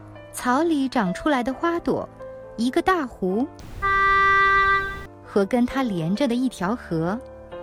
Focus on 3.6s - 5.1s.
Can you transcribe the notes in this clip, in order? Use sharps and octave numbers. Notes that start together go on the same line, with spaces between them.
G4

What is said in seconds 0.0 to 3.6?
草里长出来的花朵，一个大湖